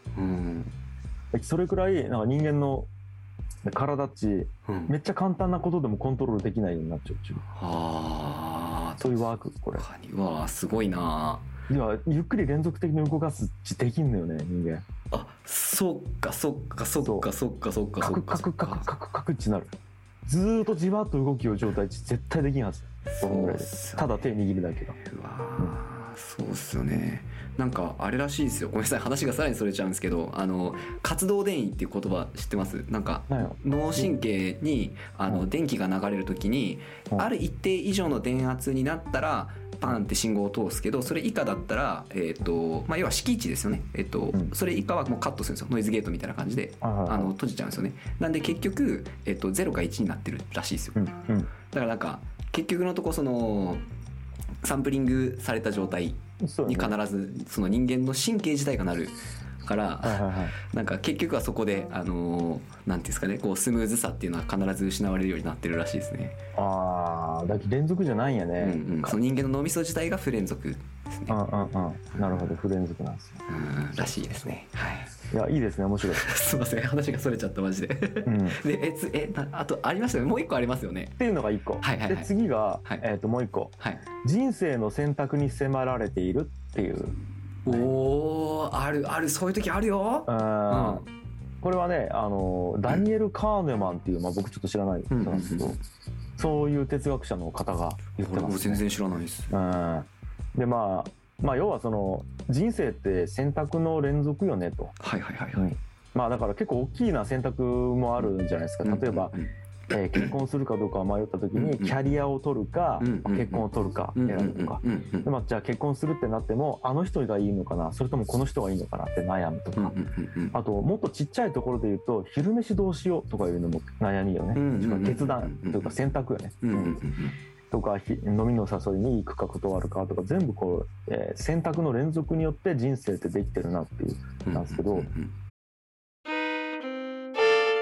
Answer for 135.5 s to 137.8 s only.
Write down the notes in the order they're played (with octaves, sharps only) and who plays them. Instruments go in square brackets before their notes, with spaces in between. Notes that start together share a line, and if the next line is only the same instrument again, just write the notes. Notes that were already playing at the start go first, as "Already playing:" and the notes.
[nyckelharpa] D#4 B4
C4
[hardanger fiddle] A4 [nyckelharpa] D5 F5